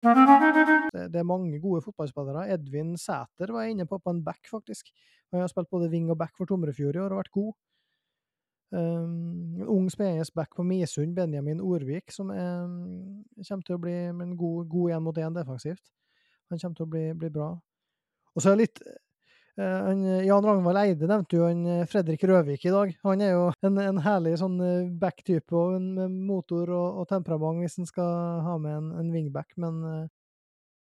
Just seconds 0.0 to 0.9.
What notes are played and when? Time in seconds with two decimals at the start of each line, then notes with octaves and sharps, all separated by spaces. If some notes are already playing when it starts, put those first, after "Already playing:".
0.03 A#3
0.14 C4
0.26 C#4
0.40 D#4
0.53 D#4
0.65 D#4